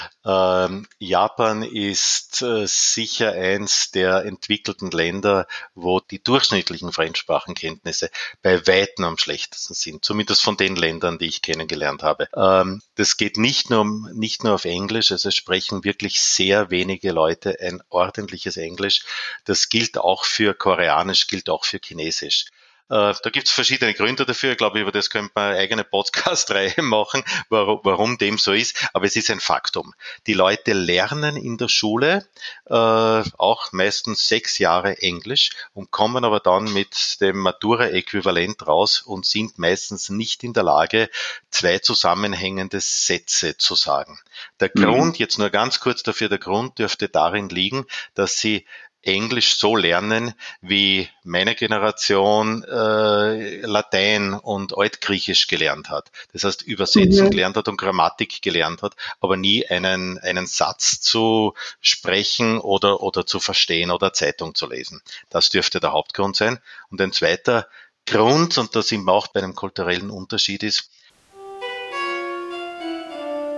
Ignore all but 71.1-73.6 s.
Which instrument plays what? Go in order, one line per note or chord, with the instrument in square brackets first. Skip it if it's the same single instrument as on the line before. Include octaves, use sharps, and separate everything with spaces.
[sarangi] G4
[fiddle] B4
[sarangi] F4 [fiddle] C#5
[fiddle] F5
[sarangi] E4 [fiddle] F#5
[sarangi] D4 [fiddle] F5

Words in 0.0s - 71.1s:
Ähm, Japan ist äh, sicher eins der entwickelten Länder, wo die durchschnittlichen Fremdsprachenkenntnisse bei weitem am schlechtesten sind, zumindest von den Ländern, die ich kennengelernt habe. Ähm, das geht nicht nur, nicht nur auf Englisch, also sprechen wirklich sehr wenige Leute ein ordentliches Englisch. Das gilt auch für Koreanisch, gilt auch für Chinesisch. Äh, da gibt es verschiedene Gründe dafür. Ich glaube, über das könnte man eine eigene Podcast-Reihe machen, warum, warum, dem so ist. Aber es ist ein Faktum. Die Leute lernen in der Schule äh, auch meistens sechs Jahre Englisch und kommen aber dann mit dem Matura-Äquivalent raus und sind meistens nicht in der Lage, zwei zusammenhängende Sätze zu sagen. Der mhm. Grund, jetzt nur ganz kurz dafür, der Grund dürfte darin liegen, dass sie Englisch so lernen, wie meine Generation äh, Latein und Altgriechisch gelernt hat. Das heißt, Übersetzen mhm. gelernt hat und Grammatik gelernt hat, aber nie einen, einen Satz zu sprechen oder, oder zu verstehen oder Zeitung zu lesen. Das dürfte der Hauptgrund sein. Und ein zweiter Grund, und das eben auch bei einem kulturellen Unterschied ist,